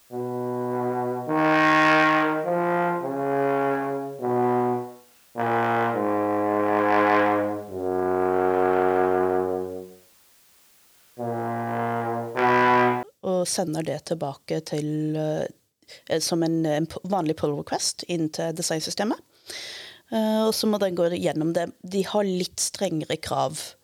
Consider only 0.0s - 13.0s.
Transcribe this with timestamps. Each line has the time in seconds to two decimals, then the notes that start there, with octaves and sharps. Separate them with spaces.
0.12 B2
1.29 D#3
2.45 F3
3.03 C#3
4.20 B2
5.36 A#2
5.95 G#2
7.69 F#2
11.19 A#2
12.36 B2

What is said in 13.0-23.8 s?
og sender det tilbake til uh, som en, en vanlig pull request inn til designsystemet. Eh, og så må den gå gjennom det. De har litt strengere krav